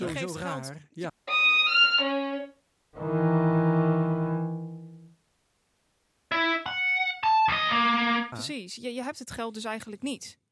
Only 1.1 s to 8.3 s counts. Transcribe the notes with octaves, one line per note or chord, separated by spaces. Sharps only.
D#6
F6
C#4
D#3 E3
E4
F#5
A5
D2 D#5
A#3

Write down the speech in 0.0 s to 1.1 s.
Je Sowieso geld. raar. Ja.